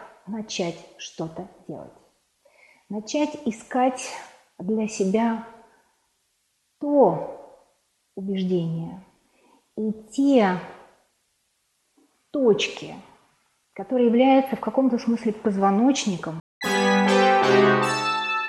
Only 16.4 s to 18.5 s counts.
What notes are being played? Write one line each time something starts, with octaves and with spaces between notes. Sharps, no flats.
G3 B3 G#5 B6
G4 A4 B4 C5 G5
C3 G#3 D#4 F#4 G4
A5 E6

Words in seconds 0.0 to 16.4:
начать что-то делать. Начать искать для себя то убеждение и те точки, которые являются в каком-то смысле позвоночником